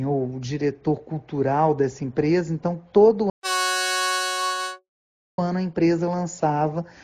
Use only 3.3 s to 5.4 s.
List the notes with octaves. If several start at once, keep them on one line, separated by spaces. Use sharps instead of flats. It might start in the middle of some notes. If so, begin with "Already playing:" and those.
F#4 C#5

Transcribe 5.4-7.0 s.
ano a empresa lançava